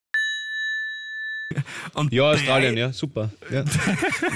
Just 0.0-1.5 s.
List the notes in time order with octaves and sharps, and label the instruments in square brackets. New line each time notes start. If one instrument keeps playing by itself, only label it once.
[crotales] A6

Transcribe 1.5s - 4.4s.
und Ja, drei- Australien, ja, super. Ja.